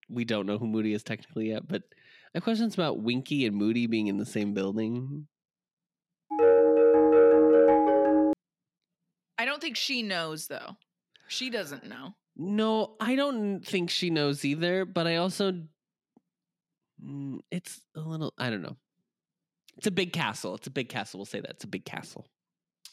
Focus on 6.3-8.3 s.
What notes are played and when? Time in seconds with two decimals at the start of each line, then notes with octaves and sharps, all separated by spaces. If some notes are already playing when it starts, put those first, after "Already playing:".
Already playing: D#4 G#5
6.39 A#4 C#5
6.58 D#4
6.76 A#4 C#5
6.94 D#4 G#5
7.12 A#4 C#5
7.31 D#4
7.50 A#4 C#5
7.68 D#4 G#5
7.87 G#4 C#5
8.05 D#4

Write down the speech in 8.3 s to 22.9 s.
I don't think she knows though. She doesn't know. No, I don't think she knows either, but I also Mm, it's a little I don't know. It's a big castle. It's a big castle. We'll say that. It's a big castle.